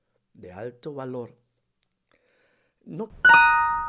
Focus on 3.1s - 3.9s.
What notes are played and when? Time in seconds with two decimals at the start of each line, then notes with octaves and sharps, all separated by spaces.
3.25 F#6
3.29 A#5
3.34 D#6